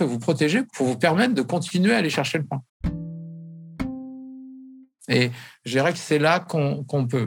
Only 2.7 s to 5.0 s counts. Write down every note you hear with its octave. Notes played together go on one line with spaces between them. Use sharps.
E3 D4
C4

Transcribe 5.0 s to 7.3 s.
Et je dirais que c'est là qu'on peut.